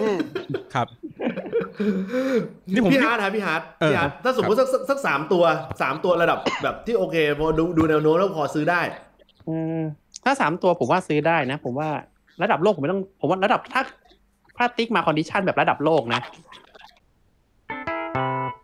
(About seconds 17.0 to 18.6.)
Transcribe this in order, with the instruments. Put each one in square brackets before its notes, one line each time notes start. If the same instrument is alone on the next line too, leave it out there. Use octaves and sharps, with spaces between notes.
[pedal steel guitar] C4 D4 A4
[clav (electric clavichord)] E4 [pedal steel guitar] G#4 A#4
[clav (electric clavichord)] C3 [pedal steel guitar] A4 B4 B5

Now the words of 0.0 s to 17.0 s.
ครับนี่ผมพี่ฮาร์ดครับพี่ฮาร์ดเออพี่ฮาร์ดถ้าสมมติสักสักสักสามตัวสามตัวระดับแบบที่โอเคพอดูดูแนวโน้มแล้วพอซื้อได้อืมถ้าสามตัวผมว่าซื้อได้นะ ผมว่าระดับโลกผมไม่ต้องผมว่าระดับถ้า ถ้าติ๊กมา condition แบบระดับโลกนะ